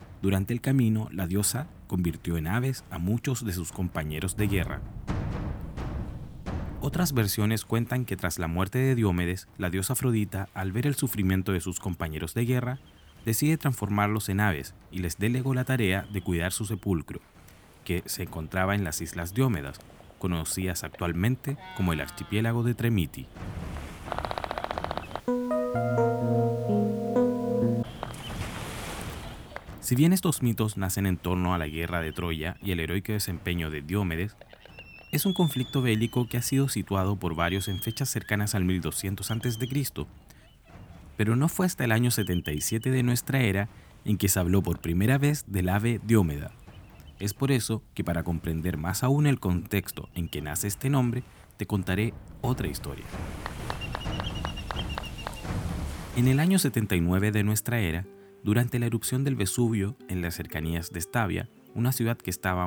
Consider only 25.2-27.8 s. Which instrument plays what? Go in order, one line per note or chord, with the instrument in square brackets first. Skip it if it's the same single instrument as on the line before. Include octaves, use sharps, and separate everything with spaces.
[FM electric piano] B3 B4
D#5
A#2 F5
A#4
A#2
G#3
B3 B4
A#2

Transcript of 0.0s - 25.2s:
durante el camino la diosa convirtió en aves a muchos de sus compañeros de guerra. Otras versiones cuentan que tras la muerte de Diomedes, la diosa Afrodita, al ver el sufrimiento de sus compañeros de guerra, decide transformarlos en aves y les delegó la tarea de cuidar su sepulcro, que se encontraba en las Islas Diómedas, conocidas actualmente como el archipiélago de Tremiti.